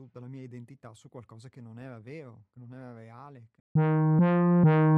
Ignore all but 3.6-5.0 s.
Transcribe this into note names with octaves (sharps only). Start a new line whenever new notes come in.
D#3
F3
D#3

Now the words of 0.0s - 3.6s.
tutta la mia identità su qualcosa che non era vero, che non era reale, che